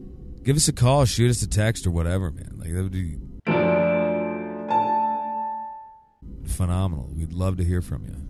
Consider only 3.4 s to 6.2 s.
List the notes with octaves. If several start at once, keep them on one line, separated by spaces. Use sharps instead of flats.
F#2 F3 A3 D4 D7
G#5 A5